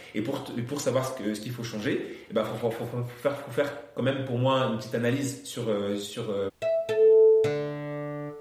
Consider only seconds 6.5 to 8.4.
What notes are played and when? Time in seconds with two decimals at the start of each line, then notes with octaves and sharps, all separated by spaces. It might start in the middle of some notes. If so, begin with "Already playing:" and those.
6.62 E5
6.89 A4
7.44 D3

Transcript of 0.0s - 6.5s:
Et pour, pour savoir ce que- ce qu'il faut changer, eh ben, faut, faut, faut, faut faire, faut faire quand même pour moi une petite analyse sur, euh, sur, euh,